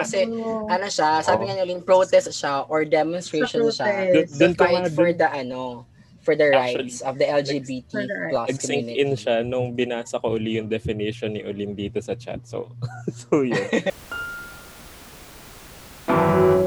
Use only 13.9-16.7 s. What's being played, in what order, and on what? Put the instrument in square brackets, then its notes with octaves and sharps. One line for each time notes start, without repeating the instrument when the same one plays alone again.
[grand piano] F6
[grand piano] G#1 F#2 E3 [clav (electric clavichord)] E4 A5
[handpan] F#3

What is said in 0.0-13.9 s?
Kasi, ano siya, sabi Oo. nga nila, protest siya or demonstration Sa siya. protest. Dun ko nga, fight for the, ano, for the Actually, rights of the LGBT the plus community. in siya nung binasa ko uli yung definition ni Olin dito sa chat. So, so yun.